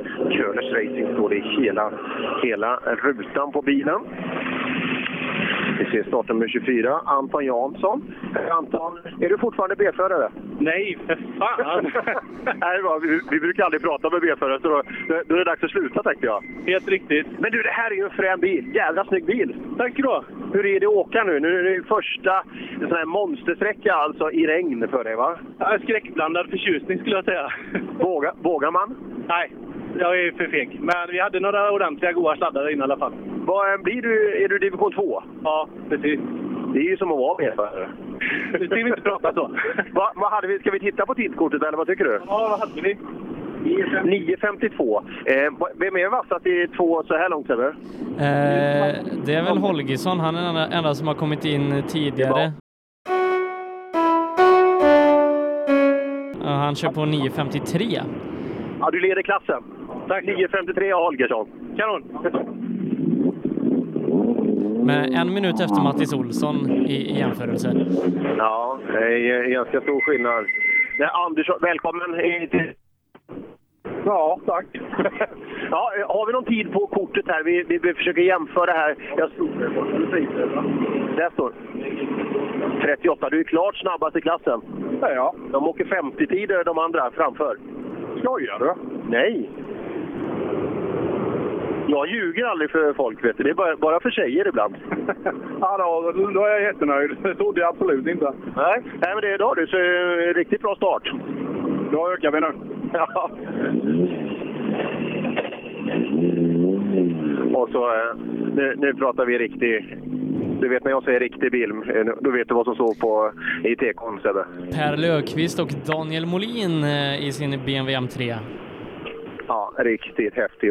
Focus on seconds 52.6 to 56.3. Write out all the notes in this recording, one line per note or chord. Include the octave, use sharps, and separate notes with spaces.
F#4
E4
F#4
D4
C#4